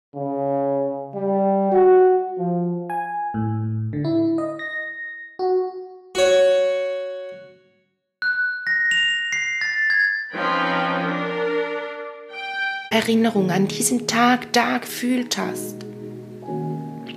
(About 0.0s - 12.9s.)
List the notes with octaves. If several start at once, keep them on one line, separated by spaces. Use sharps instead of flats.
C#3
G3
F#4
F3
G#5
A2
D3
E4
D#5
A#6
F#4
F#4 C#5
F#6
A#6
F7
C7
A6
G#6
F3 C4 C#4 D#4 B4 G5
D4 A#4
G5